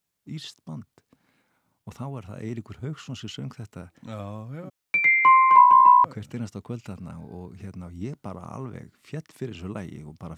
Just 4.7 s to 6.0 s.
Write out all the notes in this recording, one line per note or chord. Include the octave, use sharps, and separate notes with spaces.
D7
C7
C6
C6
B5
C6
B5